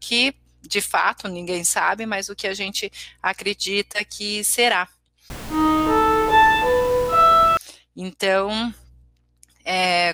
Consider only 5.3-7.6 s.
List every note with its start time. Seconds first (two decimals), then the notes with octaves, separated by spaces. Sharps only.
5.51 D#4
5.88 A4
6.30 A5
6.64 B4
7.10 E5